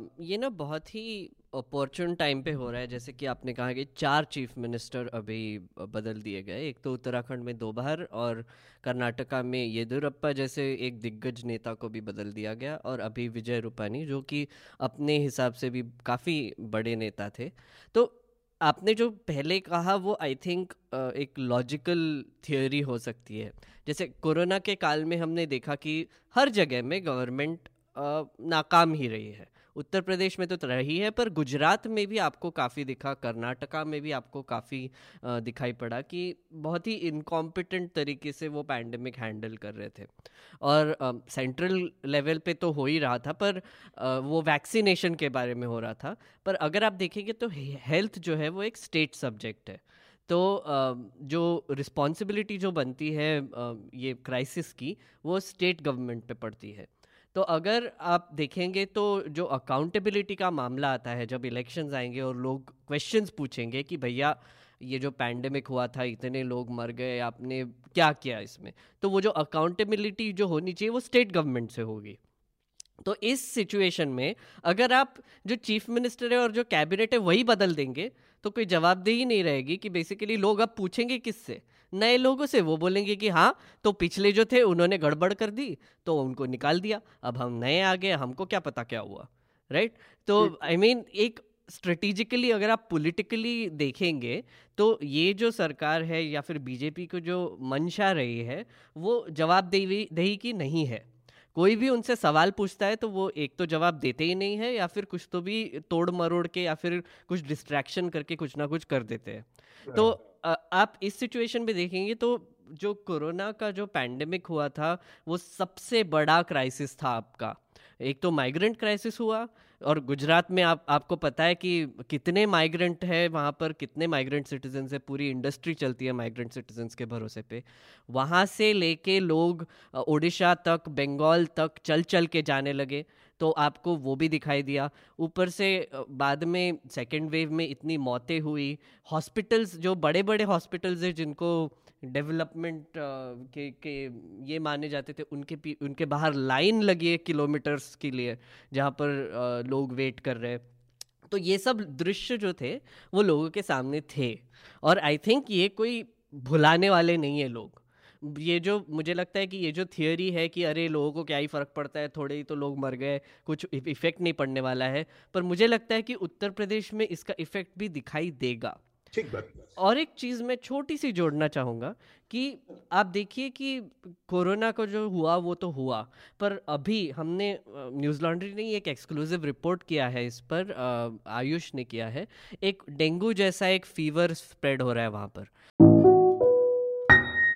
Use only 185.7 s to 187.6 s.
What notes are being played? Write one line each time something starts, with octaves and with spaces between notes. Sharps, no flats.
A1
F#4
B4
A#6